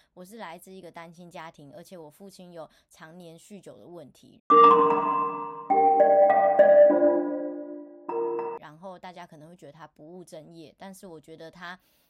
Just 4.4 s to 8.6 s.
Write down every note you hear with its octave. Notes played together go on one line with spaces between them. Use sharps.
D4 A#4 D6
A#5
C6
A#5
D4 G4 A#4 G5
D5
G5
F5
D5
D4 F4 C5
F4 A#4 A#5
A#5